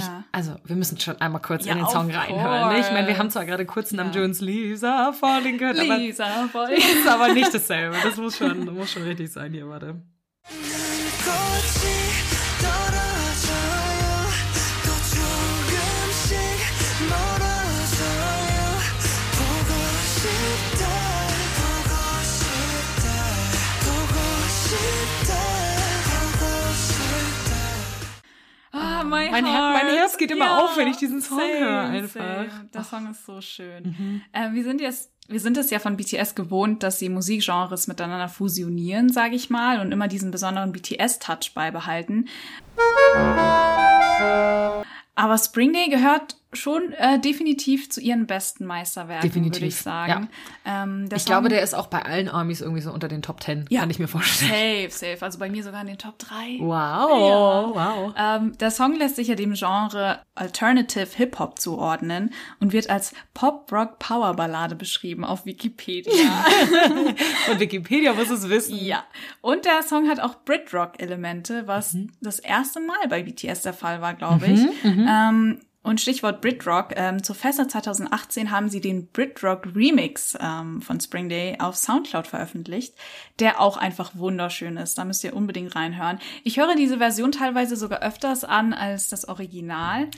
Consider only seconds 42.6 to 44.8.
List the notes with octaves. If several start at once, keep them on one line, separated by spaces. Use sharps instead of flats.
A#4
C#5
D2
E4
G5
F5
G#3